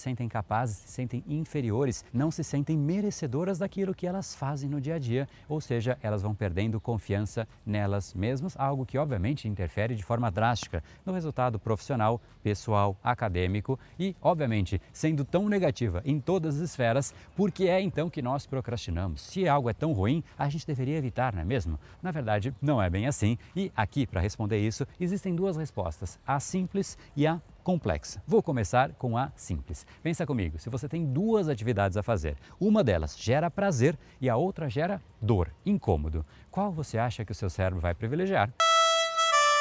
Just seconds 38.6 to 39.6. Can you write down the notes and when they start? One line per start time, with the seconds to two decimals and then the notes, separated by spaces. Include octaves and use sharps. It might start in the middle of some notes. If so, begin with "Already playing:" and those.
Already playing: E5
39.17 E5
39.32 D5